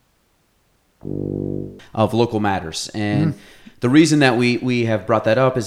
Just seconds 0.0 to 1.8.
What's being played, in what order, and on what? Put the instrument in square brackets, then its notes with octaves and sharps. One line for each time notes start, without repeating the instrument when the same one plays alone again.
[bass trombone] G1